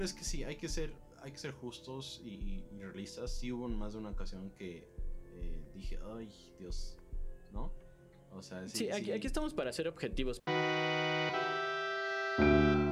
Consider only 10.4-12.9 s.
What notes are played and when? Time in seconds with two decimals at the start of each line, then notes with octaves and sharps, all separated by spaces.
10.47 D#3 F#4 B4
11.34 G4 E5
12.38 D2 D7